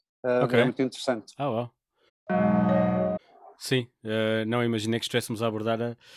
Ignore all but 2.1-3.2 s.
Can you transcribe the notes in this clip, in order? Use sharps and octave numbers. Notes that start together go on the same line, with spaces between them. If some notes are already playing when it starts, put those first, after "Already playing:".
E2 G#2 B2 F#3 G#3 D#5
C#5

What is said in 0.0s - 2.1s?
uh, okay. é muito interessante. Ah, oh,